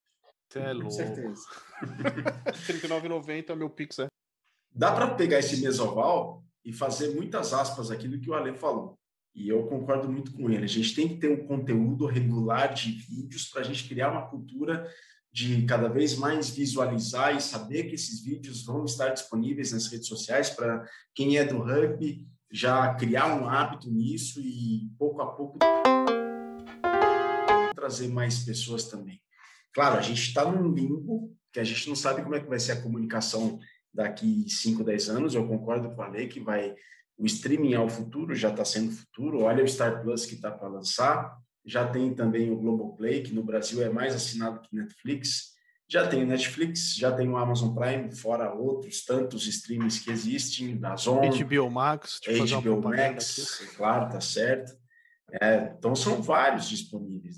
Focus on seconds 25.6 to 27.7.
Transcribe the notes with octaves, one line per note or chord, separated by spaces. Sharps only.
E4 G4
C4
A#3
F4
G4
G#4
G#3 G#4